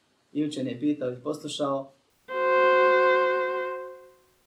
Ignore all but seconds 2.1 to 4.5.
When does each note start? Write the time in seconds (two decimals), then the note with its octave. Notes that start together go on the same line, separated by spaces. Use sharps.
2.34 F#4 C5